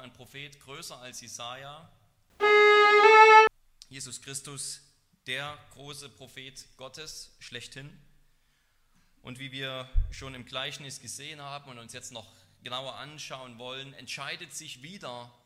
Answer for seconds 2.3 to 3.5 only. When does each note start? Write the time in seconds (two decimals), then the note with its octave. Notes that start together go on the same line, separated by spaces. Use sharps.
2.42 G#4
3.04 A4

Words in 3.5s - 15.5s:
Jesus Christus, der große Prophet Gottes schlechthin. Und wie wir schon im Gleichnis gesehen haben und uns jetzt noch genauer anschauen wollen, entscheidet sich wieder